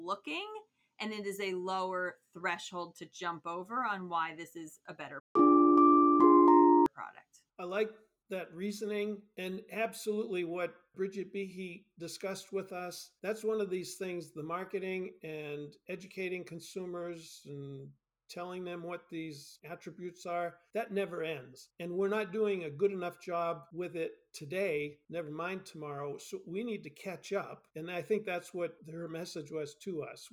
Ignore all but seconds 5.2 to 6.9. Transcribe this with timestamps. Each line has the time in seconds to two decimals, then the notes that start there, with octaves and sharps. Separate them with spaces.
5.35 D4 F4 G#4 D6
5.78 D6
6.20 D4 F4 G#4 C6
6.48 A#5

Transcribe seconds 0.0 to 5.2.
looking and it is a lower threshold to jump over on why this is a better